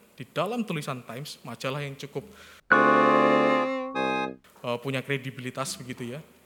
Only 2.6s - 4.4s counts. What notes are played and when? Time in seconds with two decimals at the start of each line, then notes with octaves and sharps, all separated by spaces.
2.72 D2 C4 F4 G#4 D5 C#6 F#6
3.95 C2 C5 G#5 D#6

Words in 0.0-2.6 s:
di dalam tulisan Times, majalah yang cukup